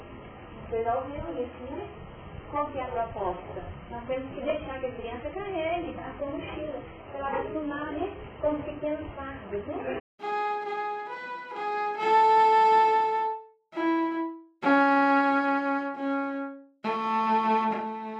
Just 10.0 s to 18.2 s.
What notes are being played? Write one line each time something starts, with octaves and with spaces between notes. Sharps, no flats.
G#4
G#4
B4
G#4
A4
E4
C#4
C#4
A3
A3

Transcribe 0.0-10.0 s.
Vocês ouviram isso, né? Qual que é a proposta? Nós temos que deixar que a criança carregue a sua mochila, para ela acostumar né, com os pequenos fardos, né?